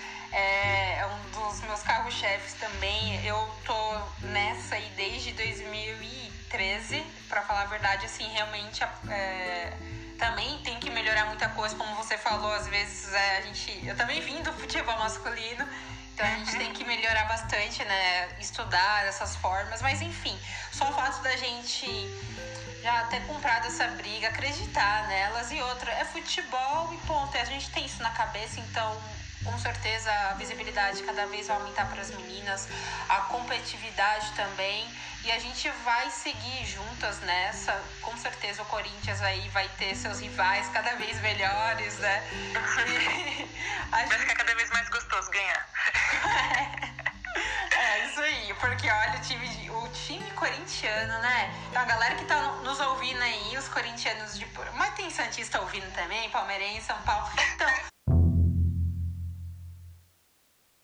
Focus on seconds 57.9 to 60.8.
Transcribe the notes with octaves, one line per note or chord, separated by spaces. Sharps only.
F1 E2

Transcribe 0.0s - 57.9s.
é um dos meus carros-chefes também. Eu tô nessa aí desde 2013, para falar a verdade, assim, realmente é, também tem que melhorar muita coisa, como você falou, às vezes é, a gente. Eu também vim do futebol masculino. Então a gente tem que melhorar bastante, né? Estudar essas formas, mas enfim, só o fato da gente já ter comprado essa briga, acreditar nelas e outra, é futebol e ponto. A gente tem isso na cabeça, então com certeza a visibilidade cada vez vai aumentar para as meninas, a competitividade também. E a gente vai seguir juntas nessa. Com certeza o Corinthians aí vai ter seus rivais cada vez melhores, né? E Vai ficar cada vez mais gostoso ganhar. É isso aí, porque olha o time, o time corintiano, né? Então a galera que tá nos ouvindo aí, os corintianos de. Mas tem Santista ouvindo também, Palmeirense, São Paulo. Então